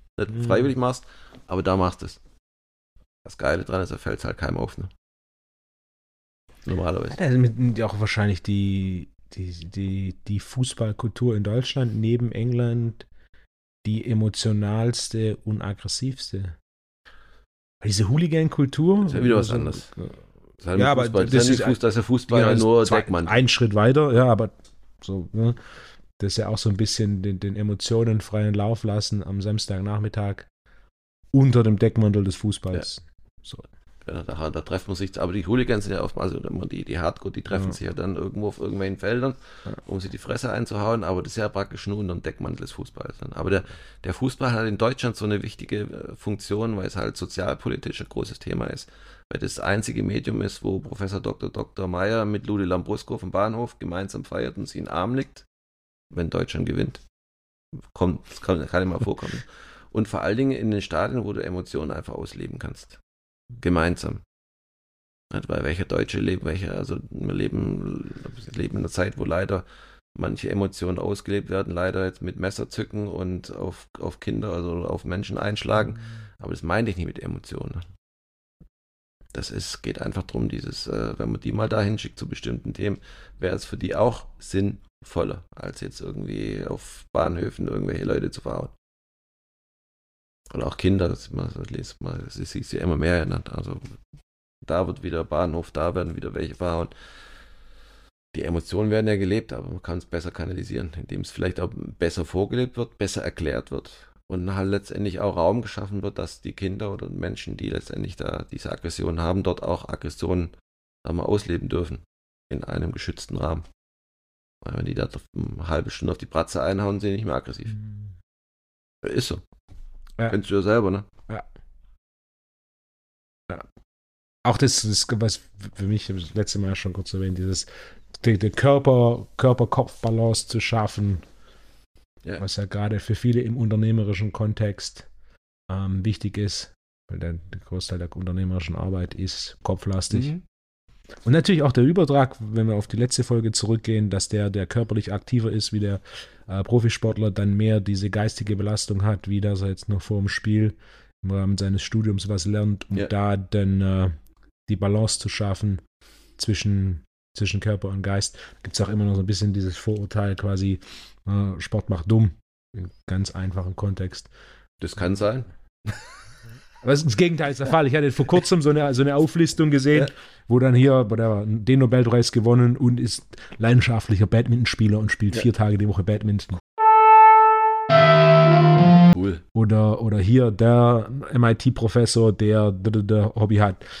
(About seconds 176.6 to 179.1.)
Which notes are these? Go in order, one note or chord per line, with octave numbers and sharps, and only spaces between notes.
A4
D#3 E5 F5
F4
F3